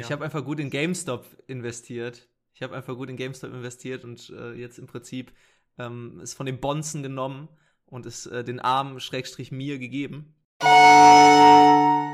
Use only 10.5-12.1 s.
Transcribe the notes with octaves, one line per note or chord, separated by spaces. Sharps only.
D3 A4 F#5 A#5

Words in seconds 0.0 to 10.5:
Ich habe einfach gut in GameStop investiert. Ich habe einfach gut in GameStop investiert und äh, jetzt im Prinzip ähm, ist von den Bonzen genommen und ist äh, den armen Schrägstrich mir gegeben.